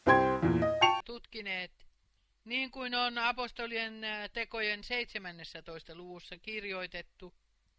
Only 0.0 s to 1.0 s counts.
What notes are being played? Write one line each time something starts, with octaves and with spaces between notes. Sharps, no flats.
C2 C4 G4 G5 C6 G#6
E2 A#2
D#5
G5 A5 C#6 C#7 F7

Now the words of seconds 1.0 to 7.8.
tutkineet, niin kuin on apostolien tekojen 17. luvussa kirjoitettu.